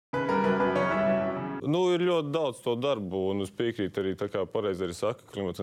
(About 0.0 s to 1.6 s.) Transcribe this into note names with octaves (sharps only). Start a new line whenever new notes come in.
C#3 B4
G3 A#4
F#2 B4
F#2 B4
C#3 C#4 C#5
G3 E4 E5
F#2
F#2
C#3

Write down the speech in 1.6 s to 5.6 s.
nu, ir ļoti daudz to darbu, un es piekrītu arī, kā pareizi arī saka, klimata